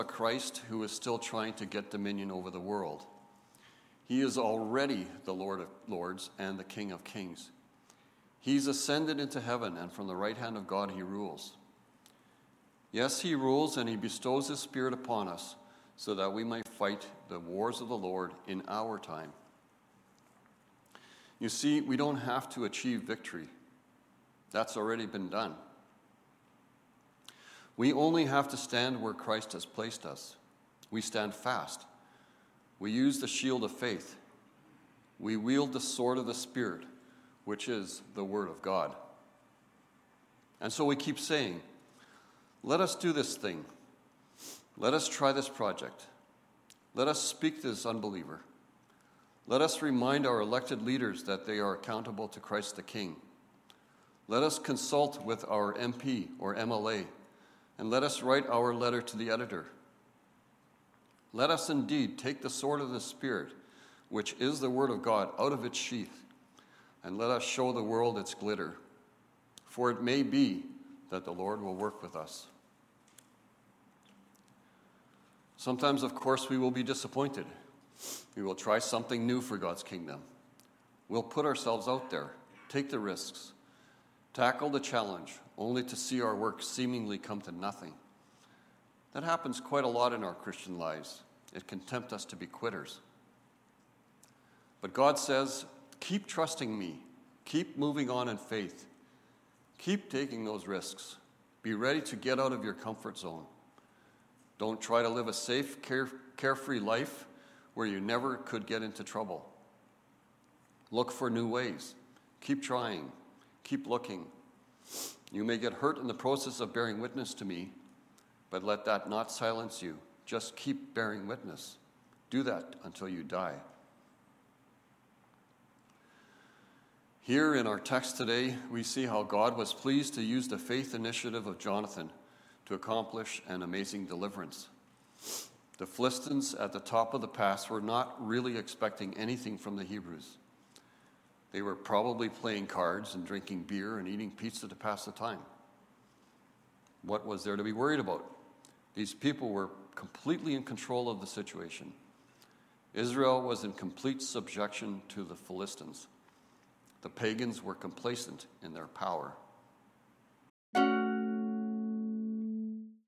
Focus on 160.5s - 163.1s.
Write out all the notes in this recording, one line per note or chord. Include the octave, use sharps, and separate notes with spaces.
A3 C#4 F#4 F#5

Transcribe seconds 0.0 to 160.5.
Christ who is still trying to get dominion over the world. He is already the Lord of Lords and the King of Kings. He's ascended into heaven, and from the right hand of God he rules. Yes, he rules, and he bestows his Spirit upon us so that we might fight the wars of the Lord in our time. You see, we don't have to achieve victory, that's already been done. We only have to stand where Christ has placed us. We stand fast. We use the shield of faith. We wield the sword of the Spirit, which is the Word of God. And so we keep saying, let us do this thing. Let us try this project. Let us speak to this unbeliever. Let us remind our elected leaders that they are accountable to Christ the King. Let us consult with our MP or MLA, and let us write our letter to the editor. Let us indeed take the sword of the Spirit, which is the Word of God, out of its sheath, and let us show the world its glitter. For it may be that the Lord will work with us. Sometimes, of course, we will be disappointed. We will try something new for God's kingdom. We'll put ourselves out there, take the risks, tackle the challenge, only to see our work seemingly come to nothing. That happens quite a lot in our Christian lives. It can tempt us to be quitters. But God says, keep trusting me, keep moving on in faith, keep taking those risks, be ready to get out of your comfort zone. Don't try to live a safe, care, carefree life where you never could get into trouble. Look for new ways. Keep trying. Keep looking. You may get hurt in the process of bearing witness to me, but let that not silence you. Just keep bearing witness. Do that until you die. Here in our text today, we see how God was pleased to use the faith initiative of Jonathan to accomplish an amazing deliverance. The Philistines at the top of the pass were not really expecting anything from the Hebrews. They were probably playing cards and drinking beer and eating pizza to pass the time. What was there to be worried about? These people were completely in control of the situation. Israel was in complete subjection to the Philistines. The pagans were complacent in their power.